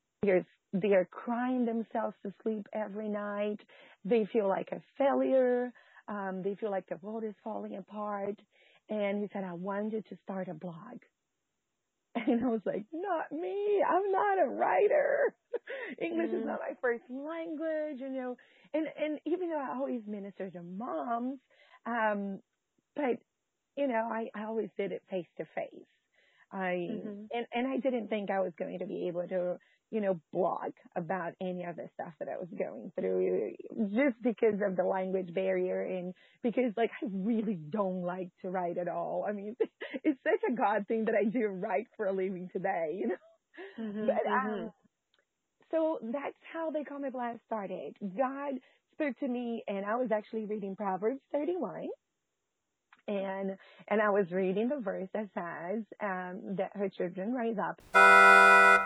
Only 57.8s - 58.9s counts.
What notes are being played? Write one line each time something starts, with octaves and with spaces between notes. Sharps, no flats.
G3 B4 E5 F5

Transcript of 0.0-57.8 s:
They're, they are crying themselves to sleep every night. They feel like a failure. Um, they feel like the world is falling apart. And he said, I wanted to start a blog. And I was like, not me. I'm not a writer. English mm. is not my first language, you know. And and even though I always minister to moms, um, but you know, I, I always did it face to face. I mm-hmm. and and I didn't think I was going to be able to, you know, blog about any of the stuff that I was going through just because of the language barrier and because like I really don't like to write at all. I mean, it's such a God thing that I do write for a living today, you know. Mm-hmm, but mm-hmm. um so that's how the call me blessed started. God spoke to me and I was actually reading Proverbs 31 and and I was reading the verse that says um, that her children rise up